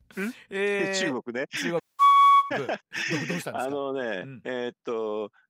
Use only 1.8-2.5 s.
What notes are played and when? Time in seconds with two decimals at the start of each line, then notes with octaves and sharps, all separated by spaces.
2.00 C#6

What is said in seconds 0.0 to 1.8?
えー、中国ね。中国。